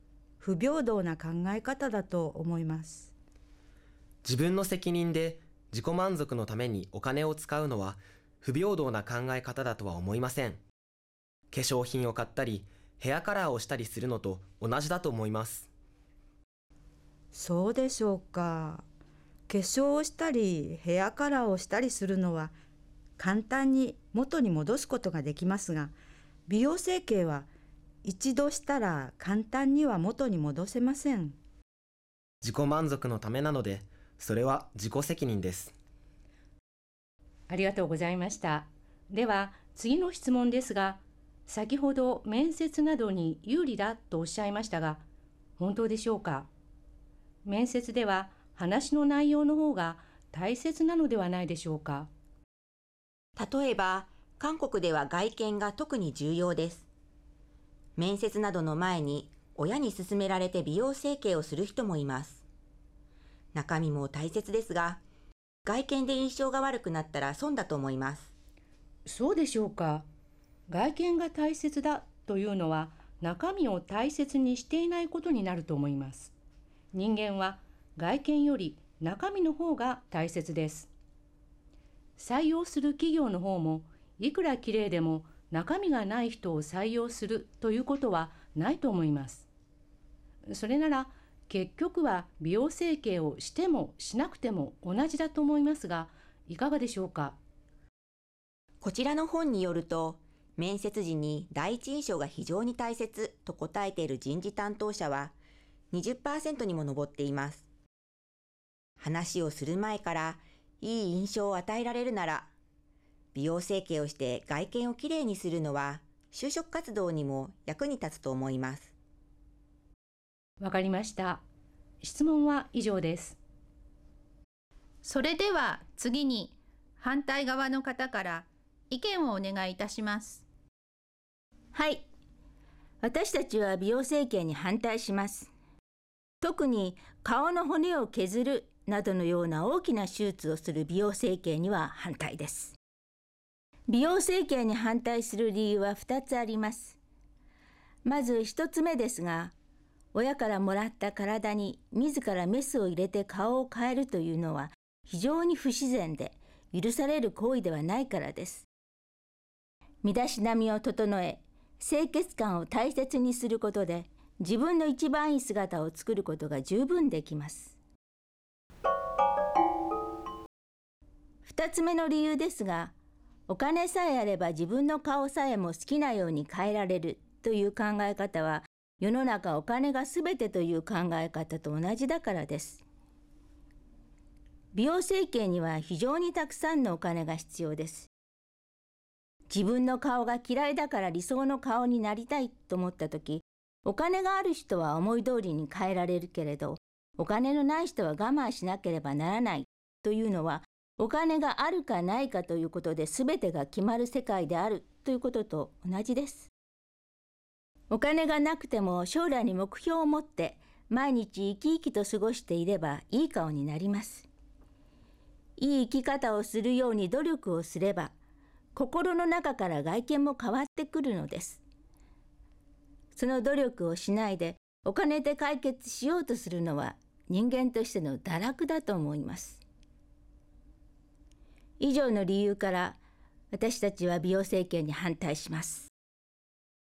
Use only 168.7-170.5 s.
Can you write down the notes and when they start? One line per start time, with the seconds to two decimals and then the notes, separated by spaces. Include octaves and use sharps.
168.84 A#4 C5 C#5 E5 F#5 C#6
169.18 C5 C#5 F#5 G#5 A#5 D6
169.37 D5
169.55 E4 F4 F5 G5 G#5 C6
169.91 A4
170.26 C6